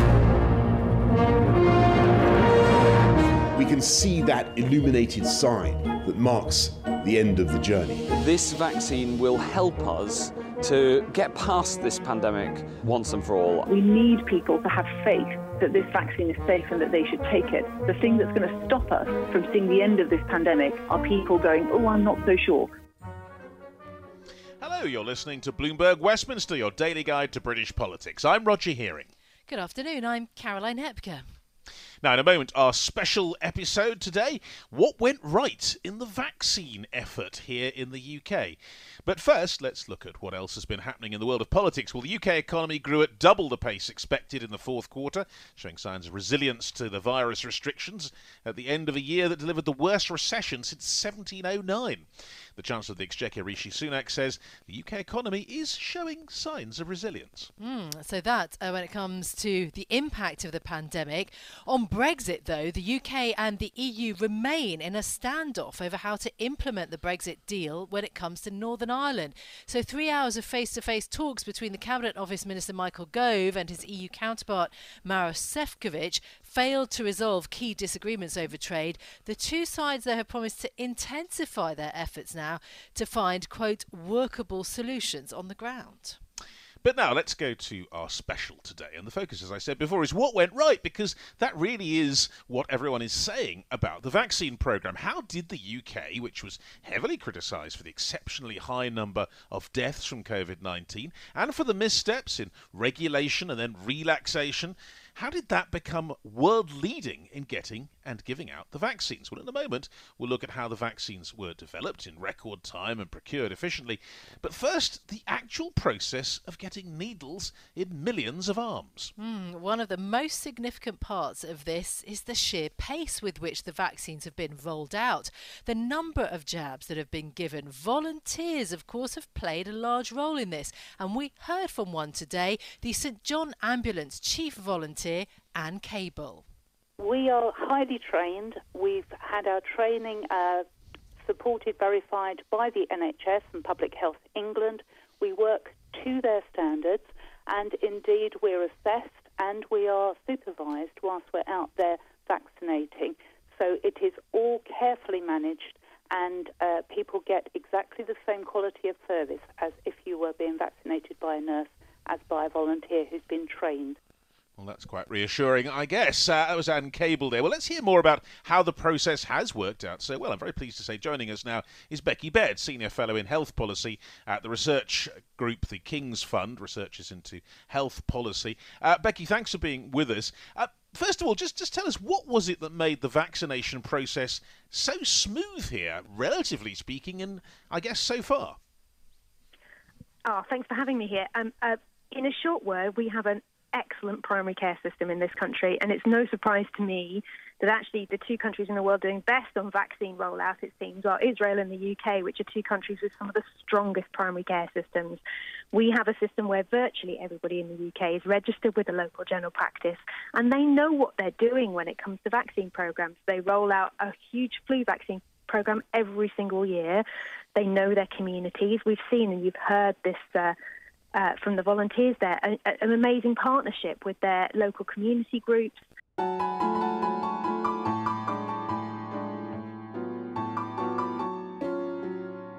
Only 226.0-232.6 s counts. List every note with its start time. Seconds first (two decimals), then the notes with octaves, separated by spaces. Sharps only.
226.18 F#3 F#5 A5
226.39 G#5 B5
226.60 A3 F4 G#5 B5
226.75 B5
226.81 F#5 A5
227.02 F#3 G#5 B5
227.23 A5 C#6
227.44 A3 F4 G#5 B5
227.64 B5 D6
227.85 A2 A5 C#6
228.06 B5 D6
228.27 G#3 D4 B5 D6
228.48 A5 C#6
228.69 A2 G#5 B5
229.11 G#3 D4
229.52 A2
229.94 F#3 B3 F4
230.36 A2 A5 C#6
230.57 B5 D6
230.77 F#3 B3 F4 A5 C#6
230.98 B5 D6
231.19 F#3 A5 C#6
231.61 C#4 F4
232.03 F#3